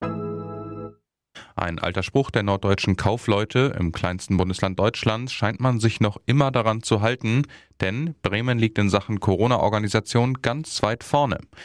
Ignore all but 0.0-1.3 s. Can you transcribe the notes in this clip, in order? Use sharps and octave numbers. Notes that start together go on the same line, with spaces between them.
G#1 G#2 E3 A3 G#4 E6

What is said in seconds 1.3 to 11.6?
Ein alter Spruch der norddeutschen Kaufleute. Im kleinsten Bundesland Deutschlands scheint man sich noch immer daran zu halten, denn Bremen liegt in Sachen Corona-Organisation ganz weit vorne.